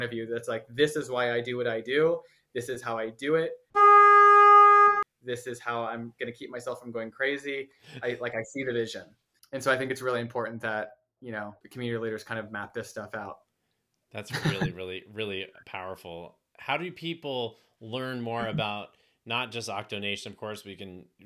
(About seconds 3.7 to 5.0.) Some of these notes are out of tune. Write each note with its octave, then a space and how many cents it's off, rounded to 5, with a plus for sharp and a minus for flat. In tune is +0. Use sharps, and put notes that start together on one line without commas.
G#4 -20